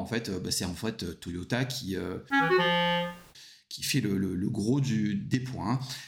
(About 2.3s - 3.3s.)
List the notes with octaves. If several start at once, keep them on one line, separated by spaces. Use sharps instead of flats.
C#4
E3
F#4
F3